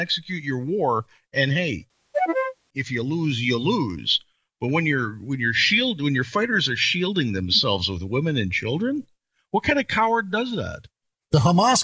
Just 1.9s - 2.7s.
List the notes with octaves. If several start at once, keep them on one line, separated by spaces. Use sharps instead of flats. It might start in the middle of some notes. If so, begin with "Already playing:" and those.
D5
F#5
E4
C5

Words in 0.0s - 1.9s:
execute your war. And hey,